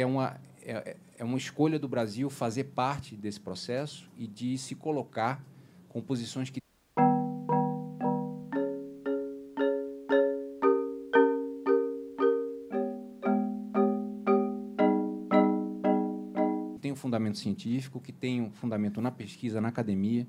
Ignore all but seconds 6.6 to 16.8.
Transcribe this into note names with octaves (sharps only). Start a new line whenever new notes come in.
D#3 G3 B3
D#3 G3 B3
D#3 G3 B3
C#4 G#4 C#5
C#4 G#4 C#5
C#4 G#4 C#5
C#4 G#4 C#5
C#4 G4 A#4
C#4 G4 A#4
C#4 G4 A#4
C#4 G4 A#4
G#3 B3 G4 C#5
G#3 B3 G4 C#5
G#3 B3 G4 C#5
G#3 B3 G4 C#5
G3 B3 D#4 G#4 D#5
G3 B3 D#4 G#4 D#5
G3 B3 D#4 G#4 D#5
G3 B3 D#4 G#4 D#5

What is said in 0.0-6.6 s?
é uma, é, é uma escolha do Brasil fazer parte desse processo e de se colocar com posições que